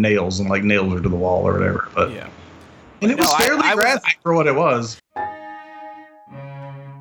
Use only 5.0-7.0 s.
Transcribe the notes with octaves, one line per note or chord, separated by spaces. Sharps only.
D#4 G#5 A6
C#3